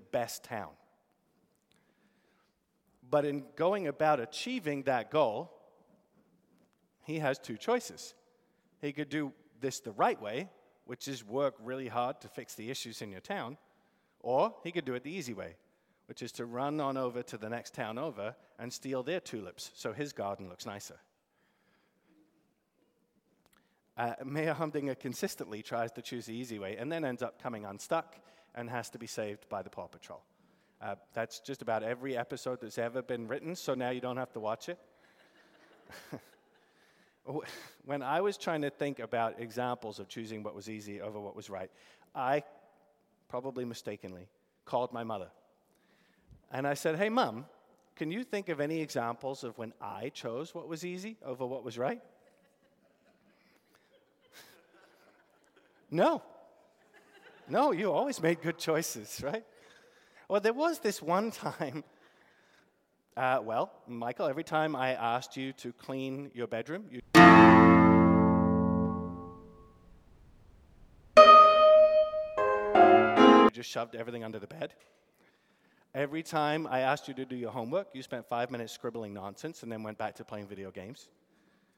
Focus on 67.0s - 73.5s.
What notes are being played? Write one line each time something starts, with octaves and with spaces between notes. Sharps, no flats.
F2 A2
D#5
G#3 C5
A2 F#4 F5
A3 A#3 C4 E4 G#4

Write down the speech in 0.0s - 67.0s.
best town. But in going about achieving that goal, he has two choices. He could do this the right way, which is work really hard to fix the issues in your town, or he could do it the easy way, which is to run on over to the next town over and steal their tulips so his garden looks nicer. Uh, Mayor Humdinger consistently tries to choose the easy way and then ends up coming unstuck and has to be saved by the Paw Patrol. Uh, that's just about every episode that's ever been written, so now you don't have to watch it. when I was trying to think about examples of choosing what was easy over what was right, I probably mistakenly called my mother. And I said, Hey, mom, can you think of any examples of when I chose what was easy over what was right? No. No, you always made good choices, right? Well, there was this one time. Uh, well, Michael, every time I asked you to clean your bedroom, you